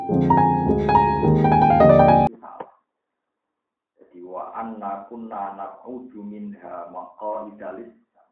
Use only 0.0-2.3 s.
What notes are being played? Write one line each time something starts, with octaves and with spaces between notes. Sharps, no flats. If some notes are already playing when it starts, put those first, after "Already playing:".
Already playing: G5
F2 D3 F3 G#3
A#5
G#5
D2 D3 G#3
G#5
A#5
D#2 D#3 G#3
G5
G#5
G5
F5
D#2 D3 F3 D#5
D5
G5
G#5